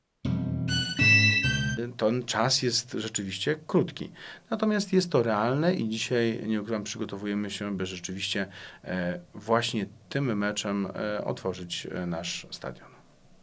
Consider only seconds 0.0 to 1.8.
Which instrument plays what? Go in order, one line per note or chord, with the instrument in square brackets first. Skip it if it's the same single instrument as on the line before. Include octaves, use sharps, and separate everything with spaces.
[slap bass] E1 F2 G3
[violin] F#6
[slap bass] G#2 C#4 [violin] B6 E7
[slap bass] C#2 B2 [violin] G6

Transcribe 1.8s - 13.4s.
ten czas jest rzeczywiście krótki. Natomiast jest to realne i dzisiaj, nie ukrywam, przygotowujemy się, by rzeczywiście właśnie tym meczem otworzyć nasz stadion.